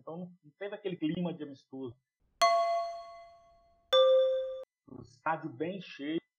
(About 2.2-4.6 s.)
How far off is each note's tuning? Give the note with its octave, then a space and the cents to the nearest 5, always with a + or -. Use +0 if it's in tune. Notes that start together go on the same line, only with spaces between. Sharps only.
F5 -40 C#6 +0
C5 +0 D6 +15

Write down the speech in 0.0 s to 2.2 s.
Então não teve aquele clima de amistoso.